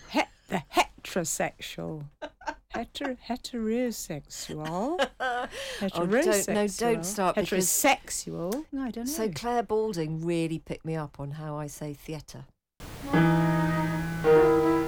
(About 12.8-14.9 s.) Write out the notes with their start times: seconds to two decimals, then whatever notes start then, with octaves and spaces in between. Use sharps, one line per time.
13.02 C#4
13.13 E3 D#4
14.24 D#3 D#4
14.36 F#4
14.42 E4
14.61 E4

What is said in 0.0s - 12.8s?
Het, the heterosexual. Heter- heterosexual. heterosexual. Oh, don't, no, don't start. Heterosexual. No, I don't know. So Clare Balding really picked me up on how I say theatre.